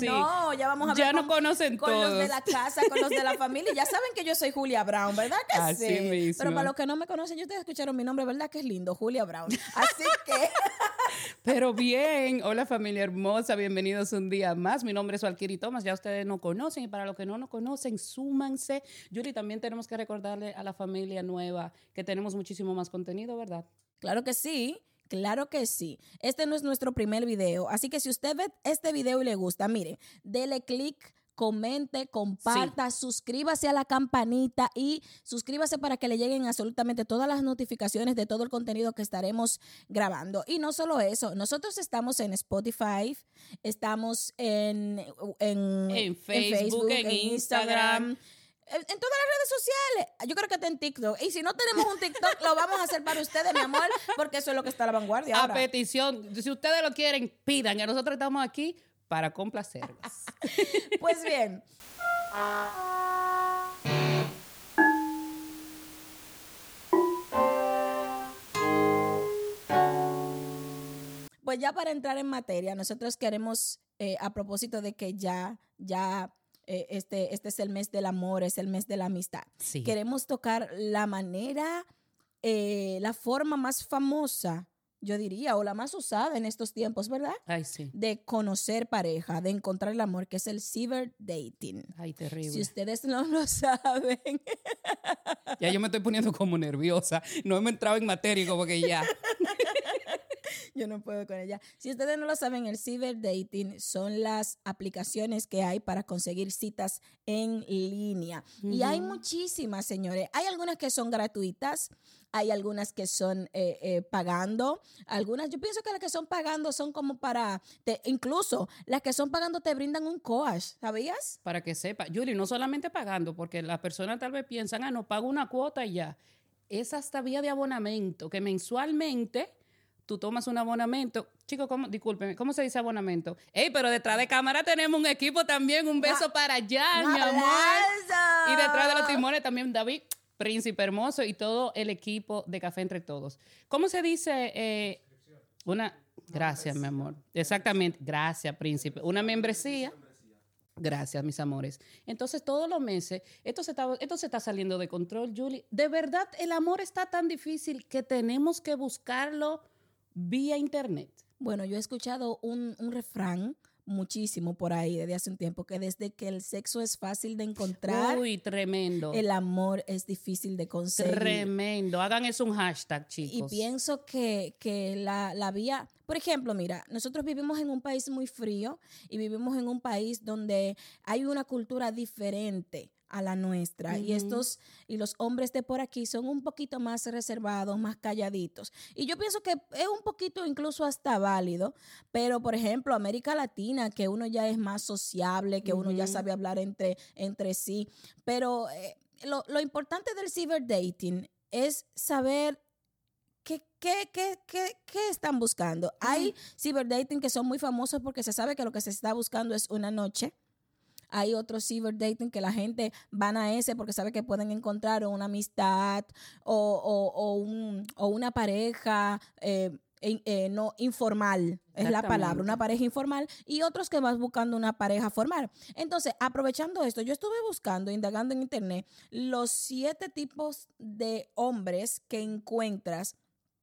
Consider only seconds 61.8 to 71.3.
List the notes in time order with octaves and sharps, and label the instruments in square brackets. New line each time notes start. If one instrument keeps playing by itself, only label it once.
[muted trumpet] F5
G#3
F#4
[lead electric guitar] D3 F#3
[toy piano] D#4
F4
[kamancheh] C4 G4 [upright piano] C5 A5 C6 [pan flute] D5
[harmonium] G#2 D#3 [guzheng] G#4 [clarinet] C6
[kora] D3 C#4 F#4